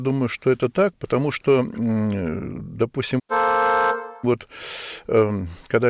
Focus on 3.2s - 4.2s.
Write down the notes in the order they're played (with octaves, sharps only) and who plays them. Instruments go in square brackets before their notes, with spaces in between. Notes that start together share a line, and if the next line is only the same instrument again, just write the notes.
[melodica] A#3 A4 C5